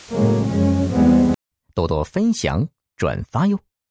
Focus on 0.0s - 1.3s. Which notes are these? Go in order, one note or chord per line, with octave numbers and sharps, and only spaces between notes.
A2 C#3 F#3 G#3 A#3
F#2 F3 G#3 C#4
E2 G3 G#3 B3 C4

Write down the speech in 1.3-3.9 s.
多多分享转发哟，